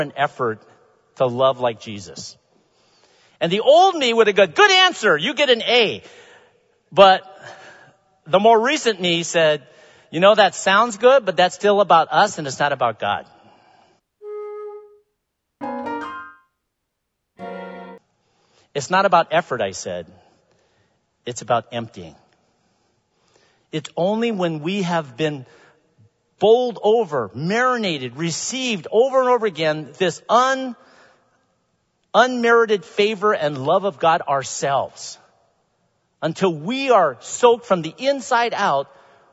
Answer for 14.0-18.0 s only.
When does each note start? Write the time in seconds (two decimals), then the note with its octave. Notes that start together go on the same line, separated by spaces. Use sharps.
14.21 G#4
15.61 B3 C#4 C5 G#5
15.84 D4 A#4
16.01 C6 D#6 F6 G6
17.39 F#3 C4 F4 A#4 B4 F5